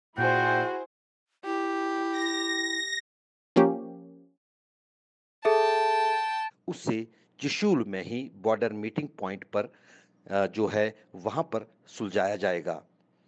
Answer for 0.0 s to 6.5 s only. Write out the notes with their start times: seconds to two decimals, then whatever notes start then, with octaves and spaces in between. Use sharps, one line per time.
0.18 A#2 E4 F#4 G#4 C5 G5
1.45 E4 G4
2.12 A#6
3.56 F3 A#3 C#4 G4
5.45 G#4 A4 E5 G5 A5